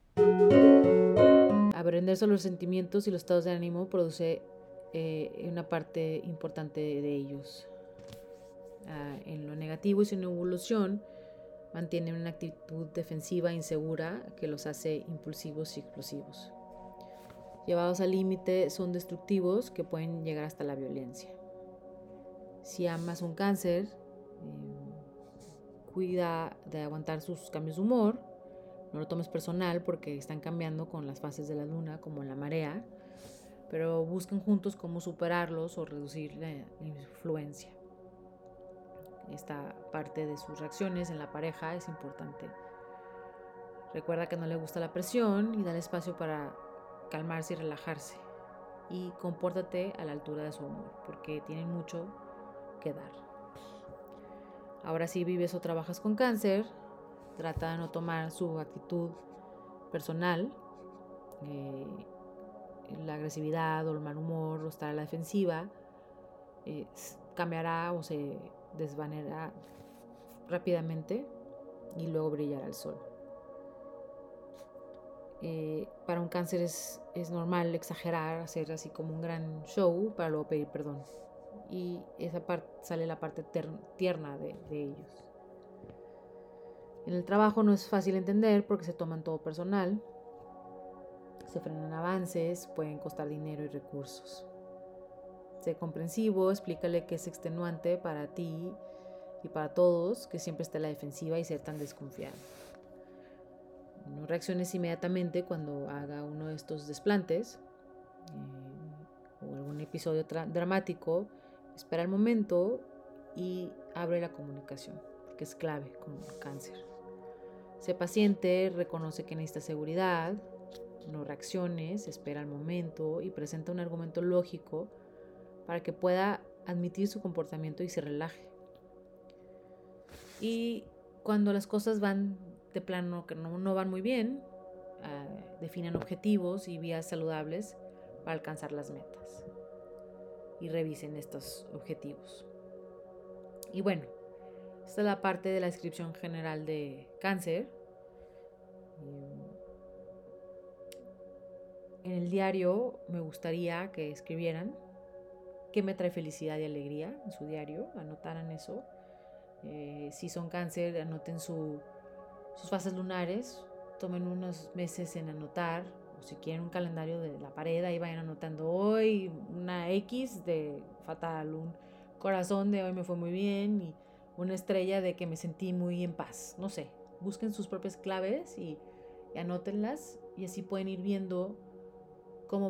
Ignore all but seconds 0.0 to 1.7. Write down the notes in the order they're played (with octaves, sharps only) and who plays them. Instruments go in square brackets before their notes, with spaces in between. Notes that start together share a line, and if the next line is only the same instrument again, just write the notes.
[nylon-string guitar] F#3 [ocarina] G#4
[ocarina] G#4
[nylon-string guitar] C#4 F#4 C5 D#5
[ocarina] A4
[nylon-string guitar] F#3
C#4 F#4 C5 D#5
G#3